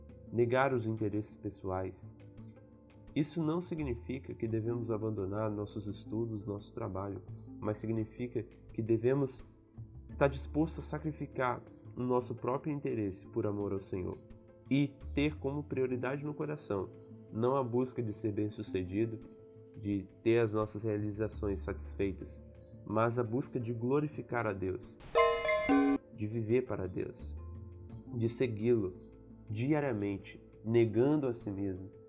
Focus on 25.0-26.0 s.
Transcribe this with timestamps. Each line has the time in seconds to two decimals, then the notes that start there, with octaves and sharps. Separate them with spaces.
25.15 A#4 D#5 E5 C6 C7
25.45 D#5 C7
25.69 C#4 G#4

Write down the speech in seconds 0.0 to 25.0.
negar os interesses pessoais. Isso não significa que devemos abandonar nossos estudos, nosso trabalho, mas significa que devemos estar disposto a sacrificar o nosso próprio interesse por amor ao Senhor e ter como prioridade no coração não a busca de ser bem-sucedido, de ter as nossas realizações satisfeitas, mas a busca de glorificar a Deus,